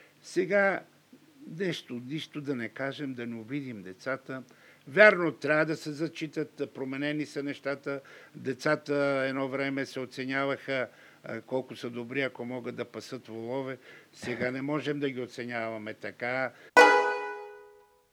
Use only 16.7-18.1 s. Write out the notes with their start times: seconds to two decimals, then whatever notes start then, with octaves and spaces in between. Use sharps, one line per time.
16.77 G#4 A#4 B4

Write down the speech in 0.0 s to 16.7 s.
Сега нещо, нищо да не кажем, да не обидим децата. Вярно, трябва да се зачитат, променени са нещата. Децата едно време се оценяваха колко са добри, ако могат да пасат волове. Сега не можем да ги оценяваме така